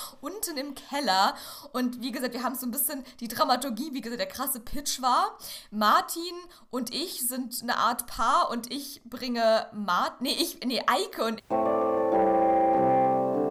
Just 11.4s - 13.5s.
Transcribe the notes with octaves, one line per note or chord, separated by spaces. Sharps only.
A2 A3 C4 C5
D5
C5
A4
A2 G3 C4
C3 G3 C4 A4
D5
C5
D3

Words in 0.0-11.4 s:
unten im Keller. Und wie gesagt, wir haben so ein bisschen die Dramaturgie, wie gesagt, der krasse Pitch war. Martin und ich sind eine Art Paar und ich bringe Martin, nee, ich, nee, Eike und